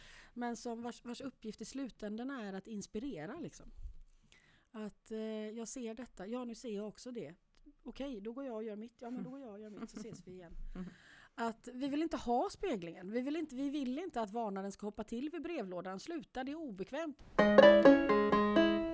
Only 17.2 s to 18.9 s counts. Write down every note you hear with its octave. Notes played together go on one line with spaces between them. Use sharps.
G#3 D#5
C#5
E4 D5
C#4 C#5
G#3
G#3
E4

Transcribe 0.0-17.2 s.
Men som vars, vars uppgift i slutändan är att inspirera. Liksom. Att eh, jag ser detta, ja nu ser jag också det. Okej, då går jag och gör mitt, ja men då går jag och gör mitt så ses vi igen. Att vi vill inte ha speglingen. Vi vill inte, vi vill inte att varnaren ska hoppa till vid brevlådan. Sluta, det är obekvämt.